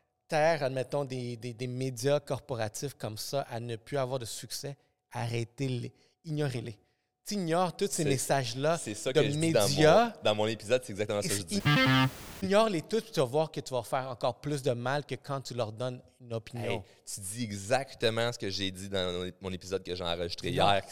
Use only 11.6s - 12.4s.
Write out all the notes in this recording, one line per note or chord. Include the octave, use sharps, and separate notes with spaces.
D3
C4
C3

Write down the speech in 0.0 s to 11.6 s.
admettons, des, des, médias corporatifs comme ça à ne plus avoir de succès, arrêtez-les, ignorez-les. Tu ignores tous ces messages-là de médias. dans, mon, épisode, c'est exactement ça que je dis.